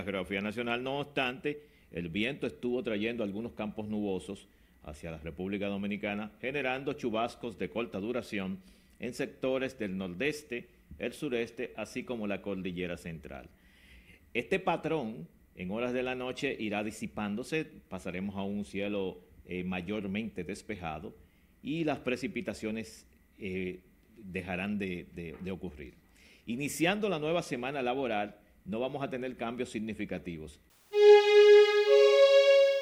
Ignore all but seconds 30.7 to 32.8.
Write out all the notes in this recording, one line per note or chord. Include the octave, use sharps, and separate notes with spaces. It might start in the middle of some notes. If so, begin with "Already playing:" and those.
G#4
C#5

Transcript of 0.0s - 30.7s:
geografía nacional. No obstante, el viento estuvo trayendo algunos campos nubosos hacia la República Dominicana, generando chubascos de corta duración en sectores del nordeste, el sureste, así como la cordillera central. Este patrón en horas de la noche irá disipándose, pasaremos a un cielo eh, mayormente despejado y las precipitaciones eh, dejarán de ocurrir. Iniciando la nueva semana laboral, no vamos a tener cambios significativos.